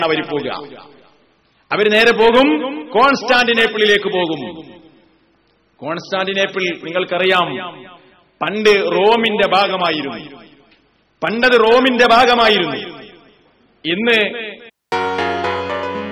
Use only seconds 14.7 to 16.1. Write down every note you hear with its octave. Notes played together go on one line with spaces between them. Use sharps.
F#2 F#4 A#4
F#2 F4 G#4
F#2 G#4 B4
F#2 D5
B4
G#3